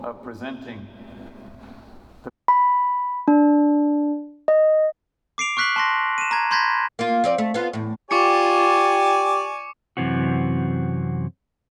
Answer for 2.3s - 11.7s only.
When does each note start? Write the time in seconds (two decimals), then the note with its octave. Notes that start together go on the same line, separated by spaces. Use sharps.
2.48 B5
3.28 D4
4.48 D#5
5.38 D6 C7 D7 F7
5.57 C#6 F6 F#6 B6 C7 F#7
5.76 A5 C6 A#6
6.18 D#7 E7
6.31 A#5 G#6
6.51 B5 C6 G6 G#6 A#6 B6
6.99 A#3 F4
7.24 F3 C4 D5
7.38 A3
7.54 B3 F4
7.73 E2 A2
8.11 F4 G4 D5 G#5 C#6 D6 C#7
9.97 F#2 C3 E3 C4 F#4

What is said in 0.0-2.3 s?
of presenting the